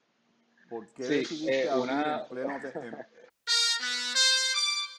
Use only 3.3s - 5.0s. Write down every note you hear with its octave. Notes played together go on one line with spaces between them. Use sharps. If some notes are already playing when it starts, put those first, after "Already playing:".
A#4
B3
C5
D6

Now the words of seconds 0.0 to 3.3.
¿Por qué decidiste eh, abrir en pleno, en,